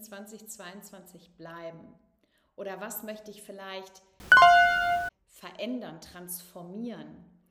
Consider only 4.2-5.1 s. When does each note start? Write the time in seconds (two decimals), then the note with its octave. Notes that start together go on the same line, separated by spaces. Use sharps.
4.32 F#6
4.37 C6
4.42 F5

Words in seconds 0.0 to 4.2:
2022 bleiben? Oder was möchte ich vielleicht